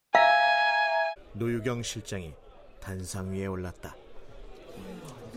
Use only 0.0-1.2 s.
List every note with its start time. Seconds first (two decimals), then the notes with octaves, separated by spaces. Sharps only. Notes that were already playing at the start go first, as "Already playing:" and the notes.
0.15 E5 F5 G#5 A#5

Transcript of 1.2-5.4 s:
노유경 실장이 단상 위에 올랐다.